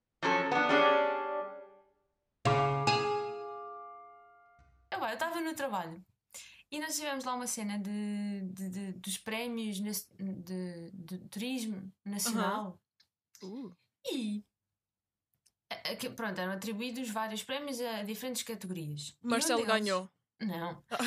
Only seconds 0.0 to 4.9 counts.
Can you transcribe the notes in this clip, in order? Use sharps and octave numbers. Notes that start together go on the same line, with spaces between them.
F3 F#3 C#4 A4
B3 D4
G3 C#4 D4 G#4
C#3 F5 D6
G#4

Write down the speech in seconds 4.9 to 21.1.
eu estava no trabalho e nós tivemos lá uma cena de, de- de- dos prémios de, de turismo nacional Uh, e pronto, eram atribuídos vários prémios a diferentes categorias. Um Marcelo deles- ganhou. Não.